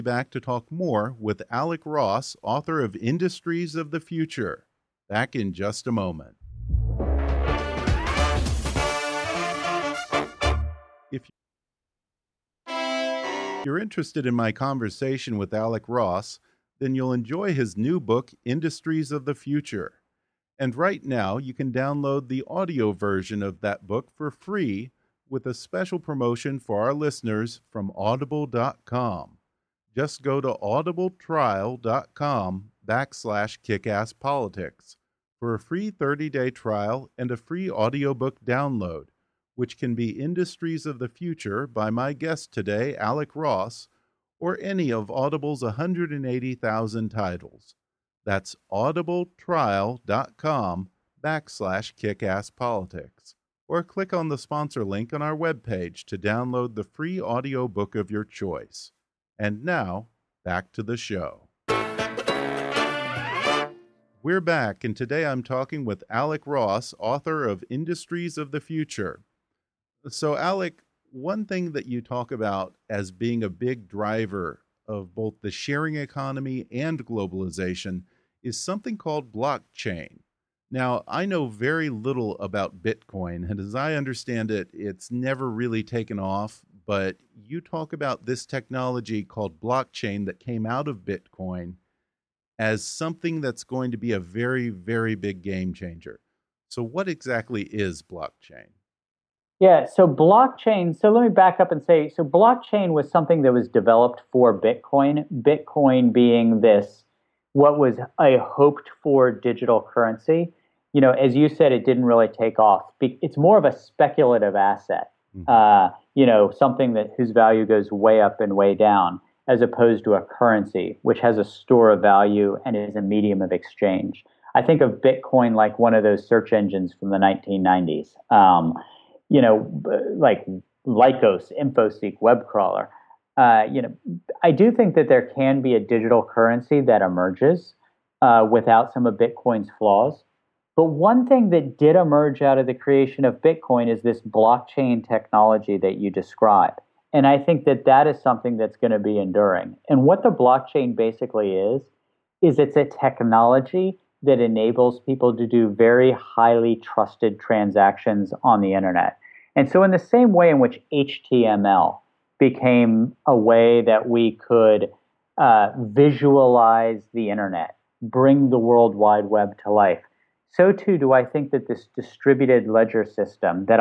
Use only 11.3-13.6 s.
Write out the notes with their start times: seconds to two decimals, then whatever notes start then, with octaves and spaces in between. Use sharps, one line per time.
12.67 C4 E4
13.23 G2 C3 D4 F#4 A#5 B5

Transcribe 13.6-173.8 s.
you're interested in my conversation with Alec Ross, then you'll enjoy his new book, Industries of the Future. And right now, you can download the audio version of that book for free with a special promotion for our listeners from audible.com. Just go to audibletrial.com backslash kickasspolitics for a free 30-day trial and a free audiobook download which can be Industries of the Future by my guest today, Alec Ross, or any of Audible's 180,000 titles. That's audibletrial.com backslash kickasspolitics. Or click on the sponsor link on our webpage to download the free audiobook of your choice. And now, back to the show. We're back, and today I'm talking with Alec Ross, author of Industries of the Future so, Alec, one thing that you talk about as being a big driver of both the sharing economy and globalization is something called blockchain. Now, I know very little about Bitcoin, and as I understand it, it's never really taken off. But you talk about this technology called blockchain that came out of Bitcoin as something that's going to be a very, very big game changer. So, what exactly is blockchain? Yeah, so blockchain, so let me back up and say so blockchain was something that was developed for Bitcoin, Bitcoin being this what was a hoped for digital currency. You know, as you said, it didn't really take off. It's more of a speculative asset. Mm-hmm. Uh, you know, something that whose value goes way up and way down, as opposed to a currency which has a store of value and is a medium of exchange. I think of Bitcoin like one of those search engines from the 1990s. Um, you know, like Lycos, InfoSeek, WebCrawler. Uh, you know, I do think that there can be a digital currency that emerges uh, without some of Bitcoin's flaws. But one thing that did emerge out of the creation of Bitcoin is this blockchain technology that you describe. And I think that that is something that's going to be enduring. And what the blockchain basically is, is it's a technology that enables people to do very highly trusted transactions on the internet. And so, in the same way in which HTML became a way that we could uh, visualize the internet, bring the World Wide Web to life, so too do I think that this distributed ledger system that